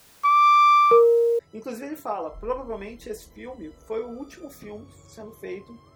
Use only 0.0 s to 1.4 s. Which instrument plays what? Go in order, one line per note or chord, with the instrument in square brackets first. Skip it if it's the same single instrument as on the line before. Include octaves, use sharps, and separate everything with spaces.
[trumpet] D6
[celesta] A#4